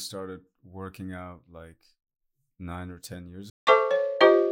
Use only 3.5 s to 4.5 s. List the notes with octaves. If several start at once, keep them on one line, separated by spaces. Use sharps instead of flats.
A4 C5 E5 A5 C#6 D6
C#5
F4 G4 C5 D#5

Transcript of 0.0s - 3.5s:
started working out like nine or ten years